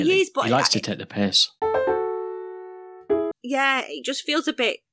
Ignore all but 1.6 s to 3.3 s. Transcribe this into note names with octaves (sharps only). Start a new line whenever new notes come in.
A4
C5
F#4 A4
E4 G#4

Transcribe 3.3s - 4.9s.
Yeah, it just feels a bit.